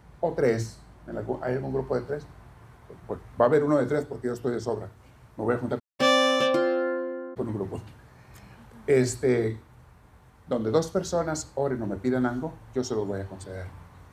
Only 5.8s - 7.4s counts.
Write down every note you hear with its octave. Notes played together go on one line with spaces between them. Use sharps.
C4 D5
C4
F4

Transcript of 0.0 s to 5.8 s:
o tres. ¿Hay algún grupo de tres? Pues, va a haber uno de tres porque yo estoy de sobra. Me voy a juntar